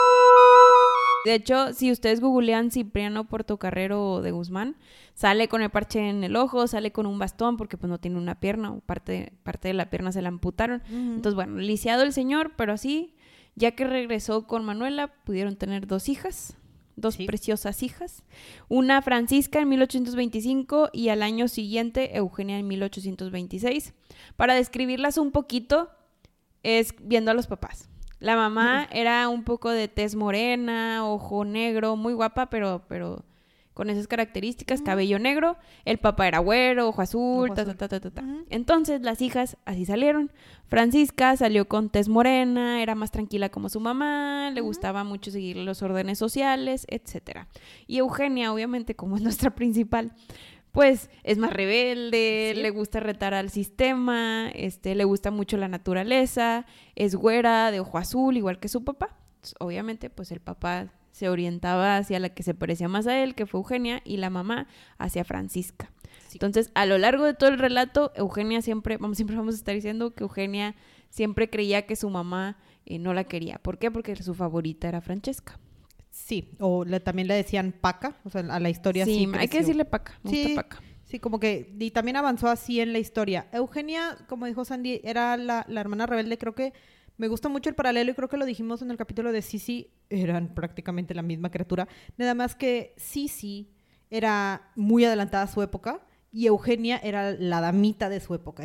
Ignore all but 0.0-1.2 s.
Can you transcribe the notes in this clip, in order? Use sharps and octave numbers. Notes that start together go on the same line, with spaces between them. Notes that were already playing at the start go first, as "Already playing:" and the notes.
Already playing: B4 E6
D#6
E6
D#6
C#6